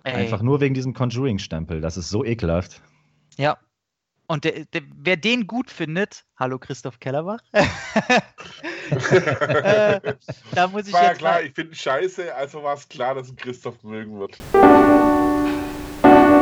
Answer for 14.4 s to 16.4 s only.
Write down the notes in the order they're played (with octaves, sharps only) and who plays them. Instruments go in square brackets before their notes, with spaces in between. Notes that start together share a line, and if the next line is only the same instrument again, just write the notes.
[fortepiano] G4
D4 F#4
D4 F#4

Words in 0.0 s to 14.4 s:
Ey. Einfach nur wegen diesem Conjuring-Stempel. Das ist so ekelhaft. Ja. Und der, der, wer den gut findet, hallo Christoph Kellerbach, äh, da muss ich War ja jetzt klar, mal, ich finde ihn scheiße, also war es klar, dass ihn Christoph mögen wird.